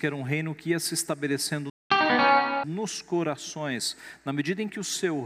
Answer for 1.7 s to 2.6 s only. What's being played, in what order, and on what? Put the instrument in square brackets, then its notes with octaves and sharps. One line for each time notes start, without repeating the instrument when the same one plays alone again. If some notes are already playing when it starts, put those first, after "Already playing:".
[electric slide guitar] G4
D#4
B3
C#4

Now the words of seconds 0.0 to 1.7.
era um reino que ia se estabelecendo